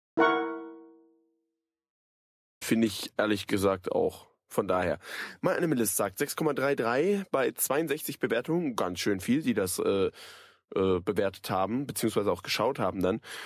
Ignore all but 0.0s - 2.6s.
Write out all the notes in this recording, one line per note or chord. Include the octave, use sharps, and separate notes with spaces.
E4 A#4 F#5 C#6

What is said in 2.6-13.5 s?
Finde ich ehrlich gesagt auch. Von daher. Mein Animalist sagt 6,33 bei 62 Bewertungen. Ganz schön viel, die das äh, äh, bewertet haben, beziehungsweise auch geschaut haben dann.